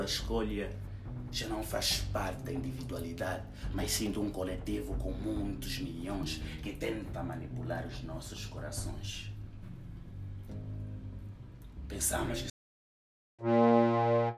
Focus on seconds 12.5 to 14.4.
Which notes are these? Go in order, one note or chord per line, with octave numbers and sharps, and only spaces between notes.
A#2